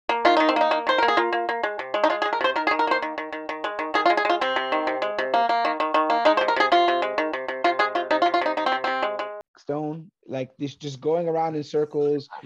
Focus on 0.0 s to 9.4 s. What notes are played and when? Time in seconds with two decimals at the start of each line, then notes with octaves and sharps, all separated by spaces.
0.09 A#3
0.25 D#3 F4
0.37 D#3 D#4
0.49 C4
0.56 A#3 D#4
0.71 A#3
0.87 D#3 C5
0.98 A#3 A#4
1.08 G#4
1.17 A#3 F4
1.33 A#3
1.49 A#3
1.63 G#3
1.79 C3
1.94 G#3
2.04 D#4
2.10 G#3 F4
2.22 G#4
2.25 G#3
2.33 A#4
2.41 C3 C5
2.56 D#3 A#4
2.67 G#4
2.71 D#3
2.79 A#4
2.87 A#3 C5
3.02 D#3
3.18 D#3
3.32 D#3
3.49 D#3
3.64 G#3
3.79 D#3
3.94 D#3 G#4
4.06 F4
4.10 G#3
4.17 G#4
4.25 G#3 F4
4.41 C3 C4
4.56 C3
4.72 D#3
4.87 C3
5.02 G#3
5.18 C3
5.34 A#3
5.49 A#3
5.65 D#3
5.80 D#3
5.94 D#3
6.10 A#3
6.25 G#3 D#4
6.37 C5
6.41 C3
6.48 A#4
6.56 C3 G#4
6.72 C3 F4
6.88 C3
7.02 G#3
7.18 D#3
7.33 C3
7.48 C3
7.64 C3 F4
7.79 G#3 G#4
7.95 C3 F4
8.11 C3 D#4
8.22 F4
8.26 C3
8.34 F4
8.41 C3 D#4
8.57 C3 D#4
8.66 C4
8.72 C3
8.84 C3 C4
9.02 G#3
9.19 G#3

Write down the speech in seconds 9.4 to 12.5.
Stone, like this, just going around in circles